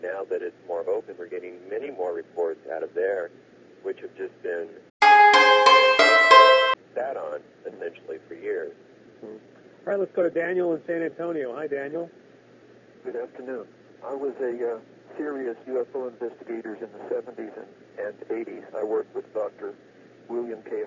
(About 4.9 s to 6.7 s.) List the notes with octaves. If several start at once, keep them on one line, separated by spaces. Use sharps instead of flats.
G#4
C5
C5
E5
C5